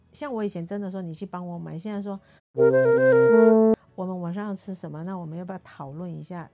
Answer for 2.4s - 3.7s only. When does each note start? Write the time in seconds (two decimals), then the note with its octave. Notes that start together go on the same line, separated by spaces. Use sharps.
2.58 C3 A#4
2.72 C5
2.85 A#4
2.94 C3 C5
3.12 A#4
3.30 A3